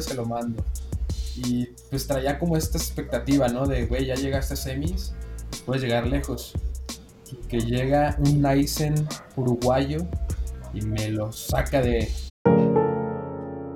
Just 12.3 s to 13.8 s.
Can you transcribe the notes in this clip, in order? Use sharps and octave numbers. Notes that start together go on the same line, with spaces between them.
F1 F2 C#3 A#4
A4